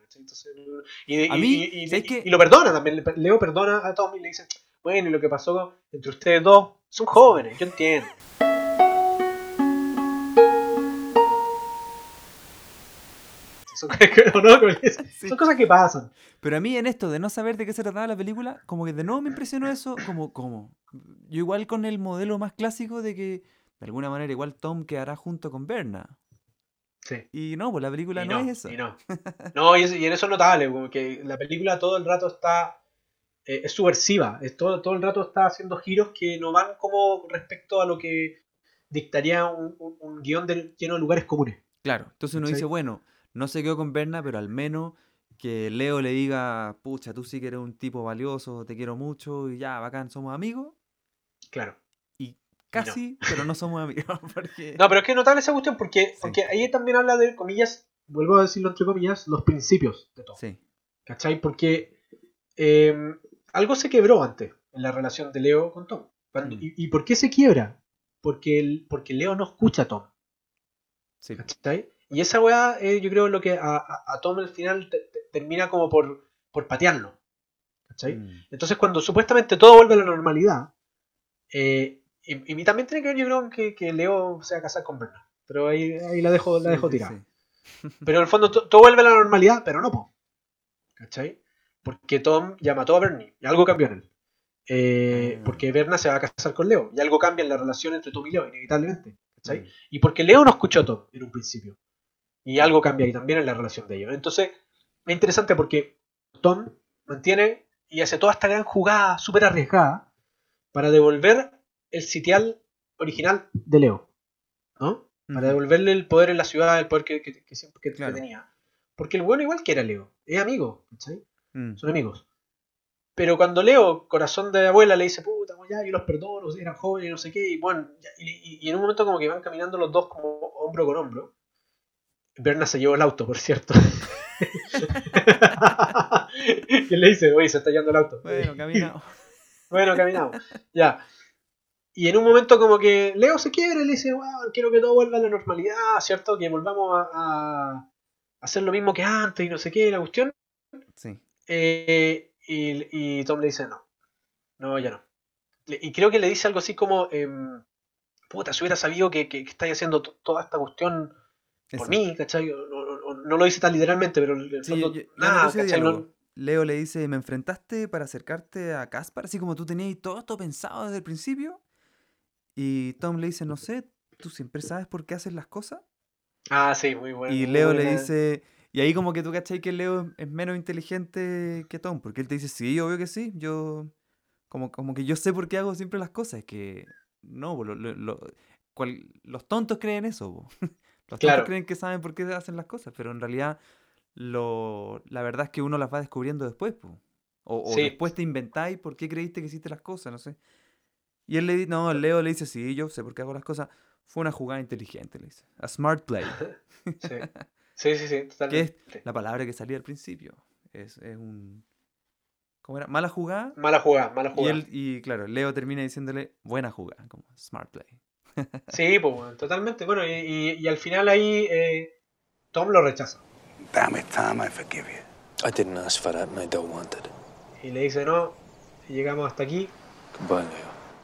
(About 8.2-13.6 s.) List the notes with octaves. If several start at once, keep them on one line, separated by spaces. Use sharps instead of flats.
C#4 E5
F#4 F#5
F#4
C#4
C#4
A#4 G#5
C#4
A#4 A#5